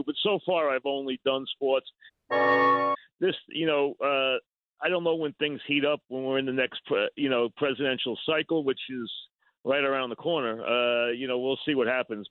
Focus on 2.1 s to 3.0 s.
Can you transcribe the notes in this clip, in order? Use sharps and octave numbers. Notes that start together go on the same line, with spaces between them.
B2 D3 C#4 D5 A#5 C#6